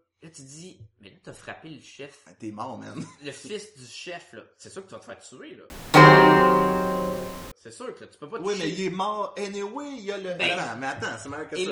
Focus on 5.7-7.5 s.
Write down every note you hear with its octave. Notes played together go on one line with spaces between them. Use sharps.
D#3 F#3 C4 G4 G#4 C5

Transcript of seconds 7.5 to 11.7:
C'est sûr que là, tu peux pas te Oui, mais il est mort anyway, il y a le... Ben, Attends, mais attends, c'est meilleur que Et ça.